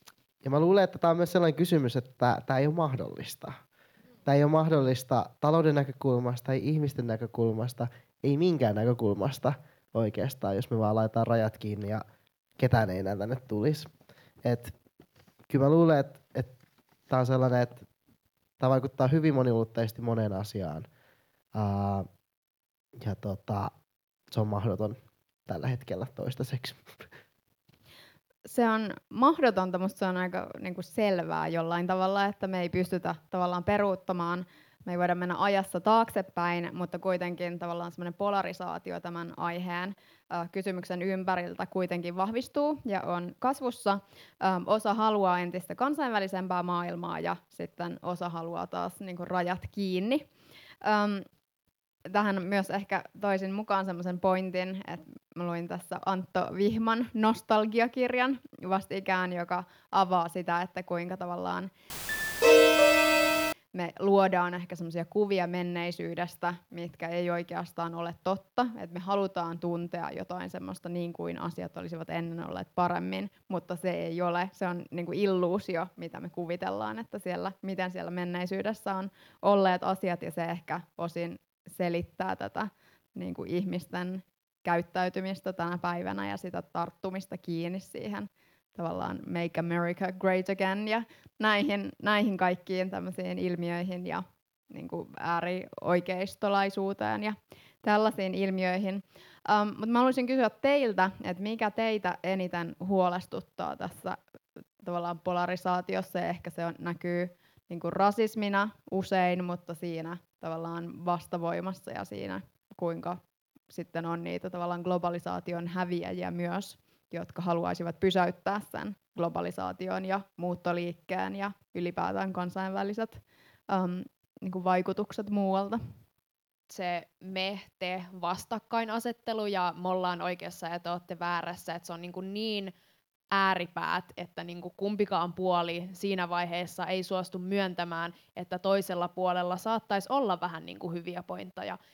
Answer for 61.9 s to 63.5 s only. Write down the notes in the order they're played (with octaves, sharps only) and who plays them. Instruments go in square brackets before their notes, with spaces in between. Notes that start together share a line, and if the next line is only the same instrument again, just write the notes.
[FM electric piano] A6
[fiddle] D#4 E5 [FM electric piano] A#4 C5
[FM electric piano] D5